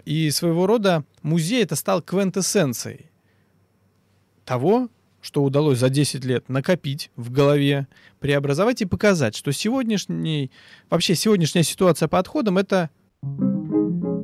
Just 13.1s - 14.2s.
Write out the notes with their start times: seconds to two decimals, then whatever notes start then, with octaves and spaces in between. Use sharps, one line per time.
13.23 C#3
13.39 G3 C4
13.54 D#3
13.70 G#3 D#4 G#4
13.86 F3
14.02 G#3 C#4 G#4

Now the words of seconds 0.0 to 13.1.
И своего рода музей это стал квинтэссенцией того, что удалось за 10 лет накопить в голове, преобразовать и показать, что сегодняшний, вообще сегодняшняя ситуация по отходам это